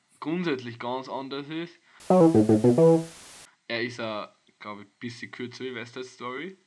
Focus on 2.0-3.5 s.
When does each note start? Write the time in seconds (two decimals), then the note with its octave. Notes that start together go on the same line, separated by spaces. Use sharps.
2.10 F#3
2.21 E3
2.34 A2
2.49 A2
2.64 B2
2.78 E3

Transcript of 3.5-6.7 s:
Er ist auch, glaube ich, ein bisschen kürzer wie West Side Story.